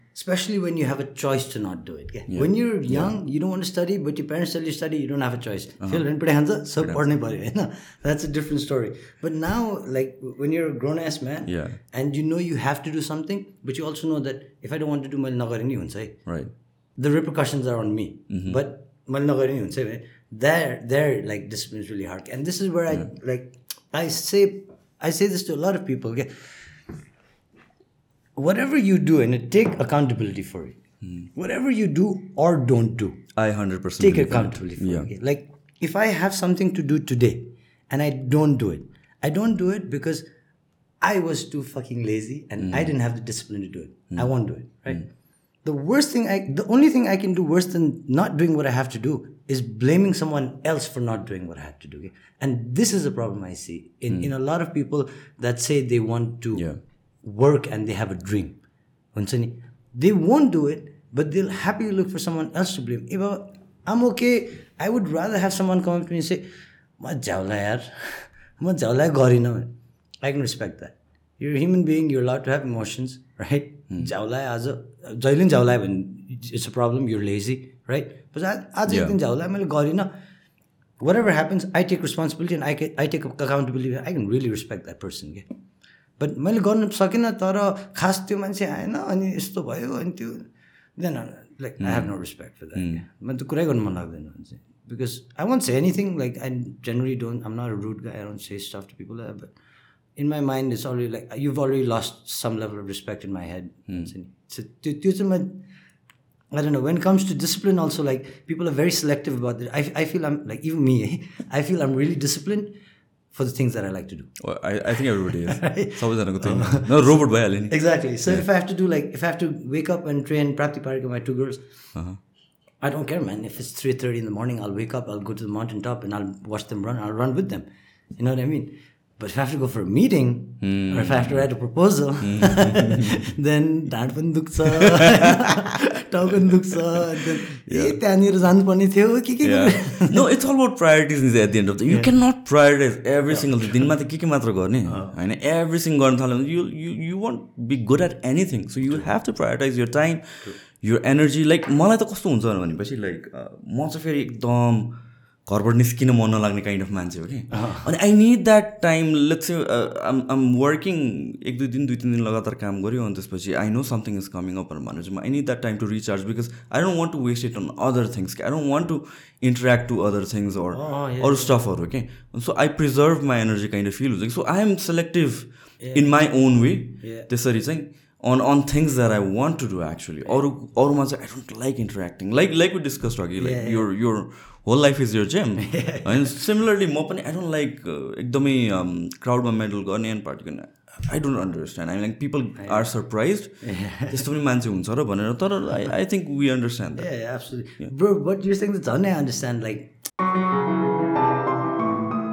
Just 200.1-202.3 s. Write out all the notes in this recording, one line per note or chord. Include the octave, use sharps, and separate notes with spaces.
F#3 C#6
F#3
C#3
E3
C#3
E3
C3 A5
C3
C3 C6
E3
A2 C#6
A2
A2 D#6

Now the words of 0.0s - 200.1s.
especially when you have a choice to not do it yeah. when you're young yeah. you don't want to study but your parents tell you study you don't have a choice uh-huh. so that's a different story but now like when you're a grown-ass man yeah. and you know you have to do something but you also know that if i don't want to do my right the repercussions are on me mm-hmm. but there there like discipline is really hard and this is where i like i say I say this to a lot of people. Okay? Whatever you do and take accountability for it. Hmm. Whatever you do or don't do, I 100% take believe that. accountability for yeah it. okay? Like if I have something to do today and I don't do it, I don't do it because I was too fucking lazy and I hmm. didn't have the discipline to do it. I hmm. won't do it, right? The worst thing I, the only thing I can do worse than not doing what I have to do is blaming someone else for not doing what I had to do. Okay? And this is a problem I see in, mm. in a lot of people that say they want to yeah. work and they have a dream. They won't do it, but they'll happily look for someone else to blame. If I'm okay, I would rather have someone come up to me and say, "Ma. I can respect that. You're a human being, you're allowed to have emotions, right? झ्याउला आज जहिले पनि झ्याउला भने it's a problem, you're lazy, right? But आज आज एक दिन झ्याउला मैले गरिनँ whatever happens, I take responsibility and I, can, I take accountability. I can really respect that person. के बट मैले गर्नु सकिनँ तर खास त्यो मान्छे आएन अनि यस्तो भयो अनि त्यो then like I have no respect for that मैले त्यो कुरै गर्नु मन लाग्दैन हुन्छ because I won't say anything like I generally don't I'm not rude guy I don't say stuff to people but in my mind it's already like you've already lost some level of respect in my head mm. I don't know. When it comes to discipline, also like people are very selective about it. I, I feel I'm like even me. I feel I'm really disciplined for the things that I like to do. Well, I, I think everybody is. it's always another thing. No robot well. Exactly. So yeah. if I have to do like if I have to wake up and train Prapti Parika, my two girls, uh-huh. I don't care, man. If it's three thirty in the morning, I'll wake up. I'll go to the mountain top and I'll watch them run. I'll run with them. You know what I mean? But if I have to go for a meeting, or if I have to write a proposal, then ढाड पनि दुख्छ टाउको पनि दुख्छ ए त्यहाँनिर जानुपर्ने थियो के के no, it's all about priorities at the end of the You cannot prioritize every single thing. दिनमा त के के मात्र गर्ने होइन एभ्रिथिङ गर्न थाल्यो भने you you you won't be good at anything so you have to prioritize your time your energy like मलाई त कस्तो हुन्छ भनेपछि लाइक म चाहिँ फेरि एकदम घरबाट निस्किन मन नलाग्ने काइन्ड अफ मान्छे हो कि अनि I need that time let's I'm I'm working एक दुई दिन दुई तिन दिन लगातार काम गऱ्यो अनि त्यसपछि I know something is coming up भनेर चाहिँ I need that time to recharge because I don't want to waste it on other things I don't want to interact to other things or अरू स्टफहरू के so I preserve my energy kind of feel हुन्छ कि so I am selective in my own way त्यसरी चाहिँ on on things that I want to do actually अरू अरूमा चाहिँ I don't like interacting like like we discuss अघि like your your whole life is your gem होइन similarly म पनि I don't like एकदमै क्राउडमा मेडल गर्ने एन्ड पार्टी गर्ने I don't understand I like people are surprise त्यस्तो पनि मान्छे हुन्छ र भनेर तर I I think we understand Yeah, absolutely. Bro, what you're saying, that's